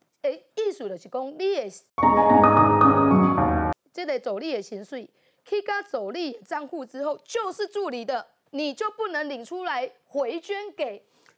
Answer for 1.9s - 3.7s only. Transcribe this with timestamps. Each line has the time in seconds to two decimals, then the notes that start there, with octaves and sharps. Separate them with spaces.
1.98 C#6
2.03 G#3 A#5
2.17 G#5
2.30 G#2 A#5
2.44 D#6
2.57 D#3 D#6
2.81 C#4 D#6
3.10 F#3 C#6
3.37 D#2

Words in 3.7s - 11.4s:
这个走你的薪水，去到走你的账户之后，就是助理的，你就不能领出来回捐给